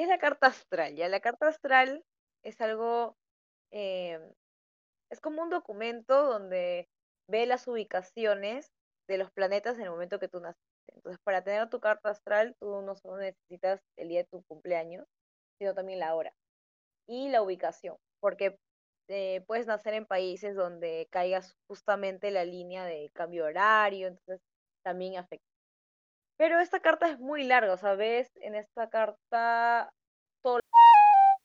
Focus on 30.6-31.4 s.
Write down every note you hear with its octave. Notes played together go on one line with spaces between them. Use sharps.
A#5
G#5
G5